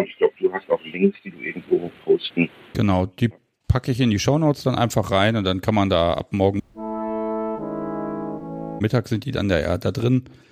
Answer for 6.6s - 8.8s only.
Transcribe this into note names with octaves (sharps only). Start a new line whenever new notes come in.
A3 E4 A4
D#3 G#3 C#4 E4
E3 A3 C#4